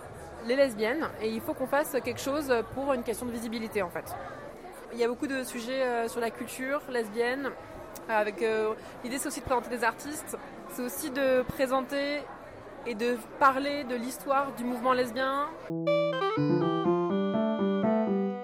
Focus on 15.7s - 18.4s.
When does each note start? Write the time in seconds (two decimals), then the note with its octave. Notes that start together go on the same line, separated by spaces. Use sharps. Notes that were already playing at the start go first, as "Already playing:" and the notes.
Already playing: E3
15.87 D5
16.13 C5
16.21 G4
16.30 A4
16.36 D3 B4
16.49 F3
16.61 E3 G4
16.85 F3 F4
17.10 G3 D4
17.34 A3
17.59 G3
17.83 A3 B3
18.07 G3